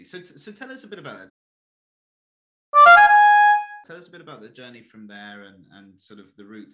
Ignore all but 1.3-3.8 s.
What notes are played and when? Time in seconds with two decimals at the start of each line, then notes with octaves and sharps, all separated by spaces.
2.75 D5
2.86 F5
2.97 G#5
3.08 G#5